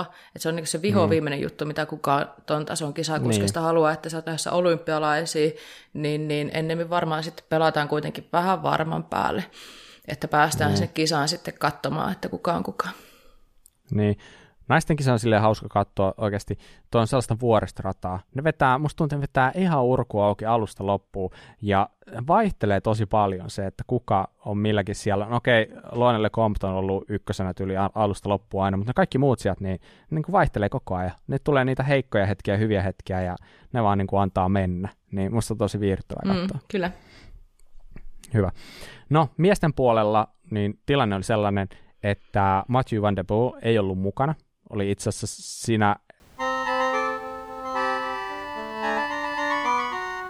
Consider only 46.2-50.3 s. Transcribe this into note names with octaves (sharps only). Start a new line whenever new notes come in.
C4 A#5 C6
C4 A5 B5
A#5 C6
A4 C6 D6
C4
C4
C6
G4 A5 B5
G4
D4
A3
D4 G#5 A#5
A5 B5
D4 A#5 C6
A5 B5
D4 A#5 C6
B5 C#6
B3 C6 D6
B5 C#6
F#4 A#5 C6